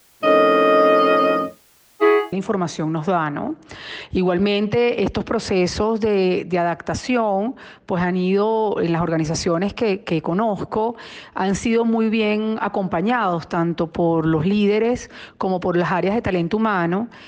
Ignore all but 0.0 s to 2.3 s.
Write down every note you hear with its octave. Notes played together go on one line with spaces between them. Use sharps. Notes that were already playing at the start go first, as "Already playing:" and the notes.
F2 A2 D#3 C#4 D#5
E4 F#4 G#4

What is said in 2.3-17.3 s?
la información nos da. ¿no? Igualmente, estos procesos de, de adaptación pues, han ido en las organizaciones que, que conozco, han sido muy bien acompañados tanto por los líderes como por las áreas de talento humano